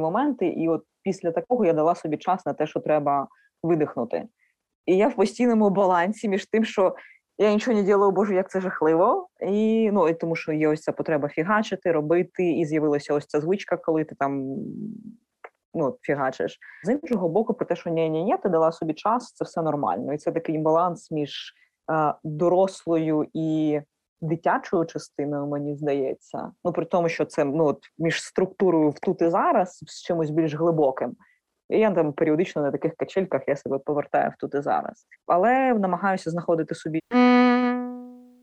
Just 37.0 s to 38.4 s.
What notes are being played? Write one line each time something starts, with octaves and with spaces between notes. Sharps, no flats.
B3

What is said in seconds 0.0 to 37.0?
моменти. І от після такого я дала собі час на те, що треба видихнути. І я в постійному балансі між тим, що я нічого не ділаю, боже, як це жахливо, і ну і тому, що є ось ця потреба фігачити, робити, і з'явилася ось ця звичка, коли ти там ну, фігачиш. З іншого боку, про те, що ні ні ні ти дала собі час, це все нормально. І це такий баланс між е, дорослою і дитячою частиною, мені здається. Ну, при тому, що це ну, от, між структурою в тут і зараз з чимось більш глибоким. І я там періодично на таких качельках я себе повертаю в тут і зараз. Але намагаюся знаходити собі